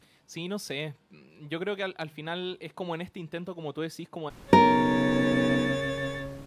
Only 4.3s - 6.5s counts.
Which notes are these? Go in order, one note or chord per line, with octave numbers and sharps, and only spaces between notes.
B1 C#3 A#4 C#5 A6